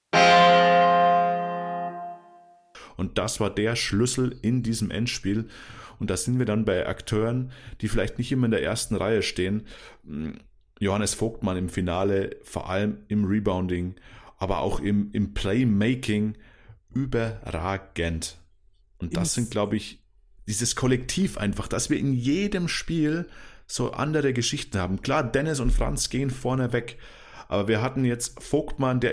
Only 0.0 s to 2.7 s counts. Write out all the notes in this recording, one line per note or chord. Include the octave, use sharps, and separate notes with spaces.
F3 G#3 C4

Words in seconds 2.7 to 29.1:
und das war der Schlüssel in diesem Endspiel. Und da sind wir dann bei Akteuren, die vielleicht nicht immer in der ersten Reihe stehen. Johannes Vogtmann im Finale, vor allem im Rebounding, aber auch im, im Playmaking überragend. Und das sind, glaube ich, dieses Kollektiv einfach, dass wir in jedem Spiel so andere Geschichten haben. Klar, Dennis und Franz gehen vorne weg, aber wir hatten jetzt Vogtmann, der